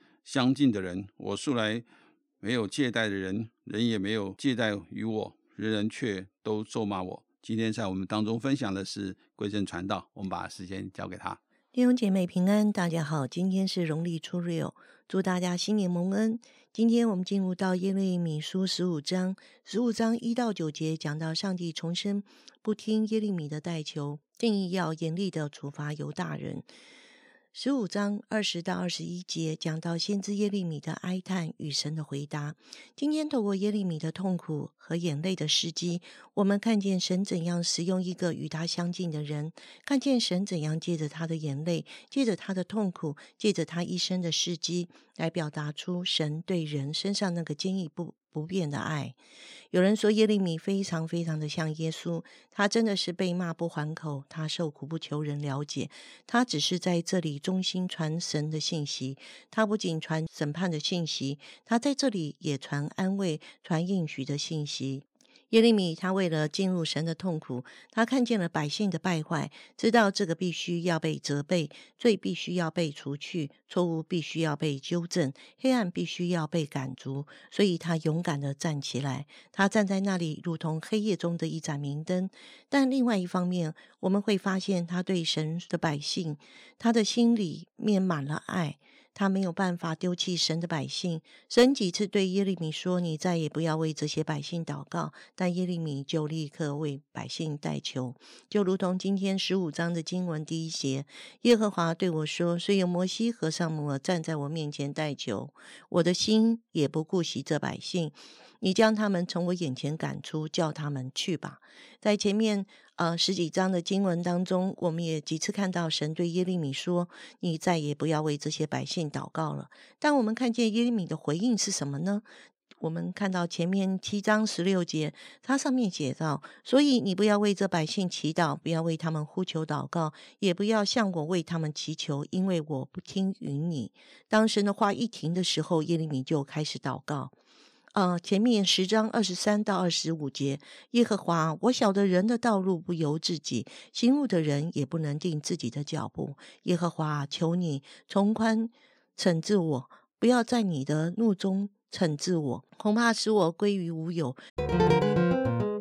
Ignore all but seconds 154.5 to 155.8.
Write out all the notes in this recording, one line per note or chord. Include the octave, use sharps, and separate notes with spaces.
D2 B4
F3 A#4
A4
D3 A#4
G#3 B4
F3
C4
A#2
G#3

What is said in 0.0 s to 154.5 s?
相近的人，我素来没有借贷的人，人也没有借贷于我，人人却都咒骂我。今天在我们当中分享的是归正传道，我们把时间交给他。弟兄姐妹平安，大家好，今天是农历初六，祝大家新年蒙恩。今天我们进入到耶利米书十五章，十五章一到九节讲到上帝重生，不听耶利米的代求，定义要严厉的处罚犹大人。十五章二十到二十一节讲到先知耶利米的哀叹与神的回答。今天透过耶利米的痛苦和眼泪的事迹，我们看见神怎样使用一个与他相近的人，看见神怎样借着他的眼泪，借着他的痛苦，借着他一生的事迹，来表达出神对人身上那个坚毅不。不变的爱。有人说耶利米非常非常的像耶稣，他真的是被骂不还口，他受苦不求人了解，他只是在这里忠心传神的信息。他不仅传审判的信息，他在这里也传安慰、传应许的信息。耶利米他为了进入神的痛苦，他看见了百姓的败坏，知道这个必须要被责备，罪必须要被除去，错误必须要被纠正，黑暗必须要被赶逐，所以他勇敢的站起来。他站在那里，如同黑夜中的一盏明灯。但另外一方面，我们会发现他对神的百姓，他的心里面满了爱。他没有办法丢弃神的百姓。神几次对耶利米说：“你再也不要为这些百姓祷告。”但耶利米就立刻为百姓代求，就如同今天十五章的经文第一节：“耶和华对我说：虽有摩西和尚摩尔站在我面前代求，我的心也不顾惜这百姓。你将他们从我眼前赶出，叫他们去吧。”在前面呃十几章的经文当中，我们也几次看到神对耶利米说：“你再也不要为这些百姓。”祷告了，但我们看见耶利米的回应是什么呢？我们看到前面七章十六节，它上面写道：“所以你不要为这百姓祈祷，不要为他们呼求祷告，也不要向我为他们祈求，因为我不听允你。”当神的话一停的时候，耶利米就开始祷告。呃，前面十章二十三到二十五节，耶和华，我晓得人的道路不由自己，行路的人也不能定自己的脚步。耶和华，求你从宽。惩治我，不要在你的怒中惩治我，恐怕使我归于无有。